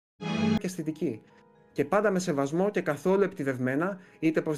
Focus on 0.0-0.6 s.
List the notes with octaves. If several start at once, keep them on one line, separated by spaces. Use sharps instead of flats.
G2 E3 A3 G#4 G#5